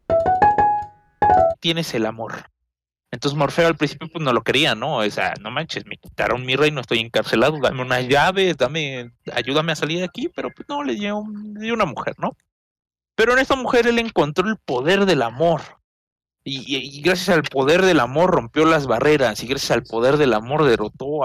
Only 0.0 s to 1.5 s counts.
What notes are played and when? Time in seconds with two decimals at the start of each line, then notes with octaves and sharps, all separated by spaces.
0.10 E5
0.26 F#5
0.42 G#5
0.58 G#5
1.22 G#5
1.30 F#5
1.37 E5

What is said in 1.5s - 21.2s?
tienes el amor. Entonces Morfeo al principio pues no lo quería, ¿no? O sea, no manches, me quitaron mi reino, estoy encarcelado, dame una llave, dame, ayúdame a salir de aquí, pero pues no, le dio, le dio una mujer, ¿no? Pero en esta mujer él encontró el poder del amor. Y, gracias al poder del amor rompió las barreras. Y gracias al poder del amor derrotó